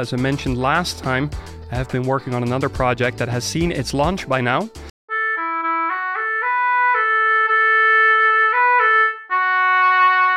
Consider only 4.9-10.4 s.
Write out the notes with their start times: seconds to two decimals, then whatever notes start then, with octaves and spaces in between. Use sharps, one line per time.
5.10 A4
5.37 E4
5.63 E4
5.90 F#4
6.16 A4
6.42 B4
6.94 A4
7.48 A4
8.53 B4
8.79 A4
9.31 F#4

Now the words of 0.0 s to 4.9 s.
As I mentioned last time, I have been working on another project that has seen its launch by now.